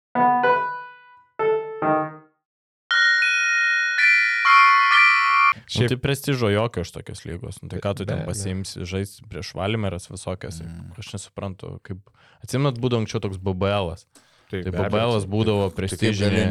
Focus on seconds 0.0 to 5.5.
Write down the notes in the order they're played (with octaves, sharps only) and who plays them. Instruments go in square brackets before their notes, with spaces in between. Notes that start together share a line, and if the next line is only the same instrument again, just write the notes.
[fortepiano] B3
B4
A4
D#3
[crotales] F6 F#6 A#6 G7
F#6 D#7
A6 B6 D7
C#6 E6 F6 C7 D7
D6 F6 A6 B6 D7 G7